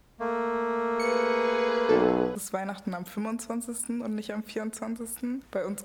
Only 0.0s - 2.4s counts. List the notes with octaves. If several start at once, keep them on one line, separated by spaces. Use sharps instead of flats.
A3 A#3
G#4 B4 C#7
B1 A4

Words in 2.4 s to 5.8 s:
ist Weihnachten am 25. und nicht am 24. Bei uns